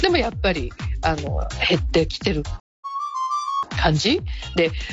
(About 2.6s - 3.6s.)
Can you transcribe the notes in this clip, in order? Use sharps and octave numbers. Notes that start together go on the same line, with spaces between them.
C#6
D6
C6
D6
C#6